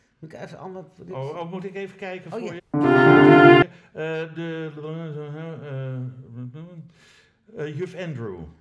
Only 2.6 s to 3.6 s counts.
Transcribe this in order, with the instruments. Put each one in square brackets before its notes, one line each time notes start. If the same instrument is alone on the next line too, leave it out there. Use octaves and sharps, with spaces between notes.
[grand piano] D3
[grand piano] C3 [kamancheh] F4
[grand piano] C3
D3
C3
[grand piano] D3 [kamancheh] F4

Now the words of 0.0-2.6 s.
Moet ik even allemaal... Oh, oh, moet ik even kijken Oh, voor ja.